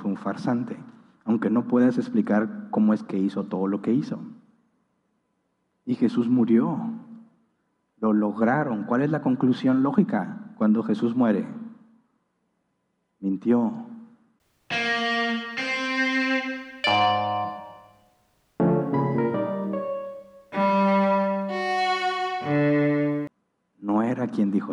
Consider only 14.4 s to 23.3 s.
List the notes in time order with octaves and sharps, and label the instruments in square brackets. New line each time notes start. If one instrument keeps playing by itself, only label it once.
[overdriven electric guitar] A#3
C4
[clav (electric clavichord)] G#2 D5
[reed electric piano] D3 F3 A3 C#4
A#2 C#3 G#4 B5
A#2 A#4
G3 D#4 D5
C#5
[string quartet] G3
F#4
D3